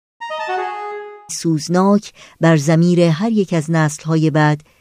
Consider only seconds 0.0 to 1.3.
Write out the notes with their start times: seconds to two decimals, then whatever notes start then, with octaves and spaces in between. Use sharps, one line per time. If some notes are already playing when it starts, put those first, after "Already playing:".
0.21 A#5
0.30 D#5
0.39 A5
0.48 F#4
0.57 G#4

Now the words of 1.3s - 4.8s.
سوزناک بر زمیر هر یک از نسلهای بعد